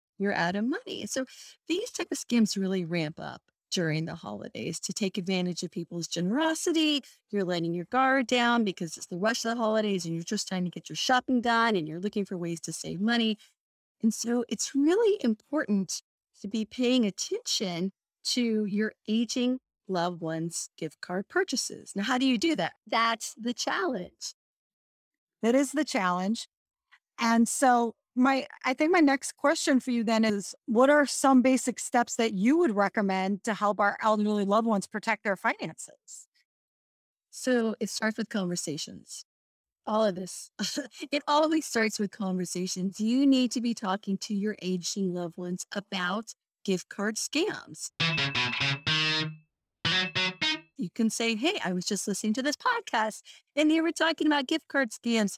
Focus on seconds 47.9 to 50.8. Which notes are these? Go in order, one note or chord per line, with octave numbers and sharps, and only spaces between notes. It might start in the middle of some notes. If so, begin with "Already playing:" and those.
E3
C#3
B2
C#3
D#3
E3
F#3
F#3
D#4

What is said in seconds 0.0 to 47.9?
you're out of money. So these type of scams really ramp up during the holidays to take advantage of people's generosity. You're letting your guard down because it's the rush of the holidays and you're just trying to get your shopping done and you're looking for ways to save money. And so it's really important to be paying attention to your aging loved ones' gift card purchases. Now, how do you do that? That's the challenge. That is the challenge. And so my I think my next question for you then is what are some basic steps that you would recommend to help our elderly loved ones protect their finances? So it starts with conversations. All of this. it always starts with conversations. You need to be talking to your aging loved ones about gift card scams.